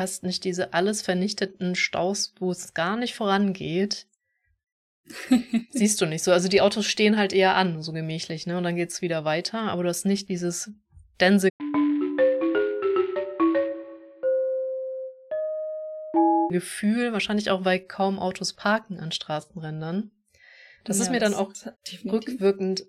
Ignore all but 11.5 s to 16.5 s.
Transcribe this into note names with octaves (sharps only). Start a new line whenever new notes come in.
D4
D4
F#4
C5
E4
G#4
G4
F#4
D5
E4
C#5
C5
D#5
E4 D#5 G#5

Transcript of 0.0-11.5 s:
hast nicht diese alles vernichteten Staus, wo es gar nicht vorangeht. Siehst du nicht so. Also die Autos stehen halt eher an, so gemächlich, ne? Und dann geht's wieder weiter, aber du hast nicht dieses dense